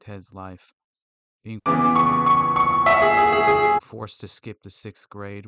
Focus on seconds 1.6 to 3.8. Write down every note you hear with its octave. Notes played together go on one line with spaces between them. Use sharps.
C#3 E3 B3 D6
C#6
C#6
C#6
E5
G#4
G#4
G#4
G#4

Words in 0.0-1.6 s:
Ted's life, being